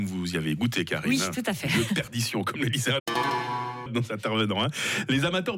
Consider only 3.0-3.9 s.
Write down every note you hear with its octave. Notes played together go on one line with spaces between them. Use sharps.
A#2
B2
C#3
B2